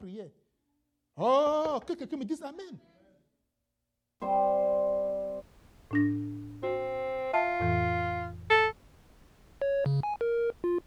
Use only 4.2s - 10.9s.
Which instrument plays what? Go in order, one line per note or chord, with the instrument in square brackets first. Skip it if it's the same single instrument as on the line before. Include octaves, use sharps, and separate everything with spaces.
[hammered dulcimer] G3 C4 C5
[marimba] A2 D4 A#6
[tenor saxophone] C4 [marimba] F#4
[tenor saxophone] F4 [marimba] E5 A5
[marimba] F2 A2 E3
[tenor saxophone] A4
[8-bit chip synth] C#5
C#3
G#5
A#4
F4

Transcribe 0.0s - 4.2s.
prière. Oh, que quelqu'un me dise Amen.